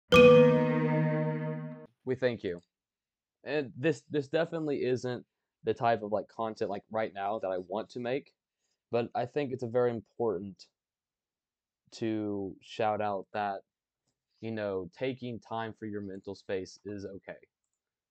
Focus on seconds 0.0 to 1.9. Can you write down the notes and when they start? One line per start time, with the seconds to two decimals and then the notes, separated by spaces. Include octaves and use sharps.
0.12 D#3 A#3 B3 B4 D6 D#7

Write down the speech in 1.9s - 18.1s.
we thank you. And this this definitely isn't the type of like content like right now that I want to make, but I think it's a very important to shout out that, you know, taking time for your mental space is okay.